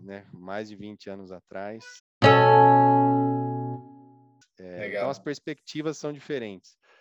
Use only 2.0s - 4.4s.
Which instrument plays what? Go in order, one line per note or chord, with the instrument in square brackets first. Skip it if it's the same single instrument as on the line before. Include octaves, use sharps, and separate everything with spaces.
[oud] B2 C#4 A4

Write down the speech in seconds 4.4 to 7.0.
É, então as perspectivas são diferentes.